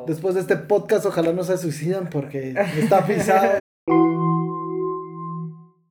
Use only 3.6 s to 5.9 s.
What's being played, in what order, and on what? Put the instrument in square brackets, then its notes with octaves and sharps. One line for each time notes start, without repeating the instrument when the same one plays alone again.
[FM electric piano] E3 F#4 C6